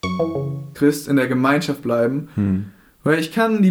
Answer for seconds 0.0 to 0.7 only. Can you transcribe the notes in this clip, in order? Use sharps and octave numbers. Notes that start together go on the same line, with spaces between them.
F#2 C#6
E3
C#3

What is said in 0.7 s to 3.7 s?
Christ, in der Gemeinschaft bleiben. Mhm. Weil ich kann die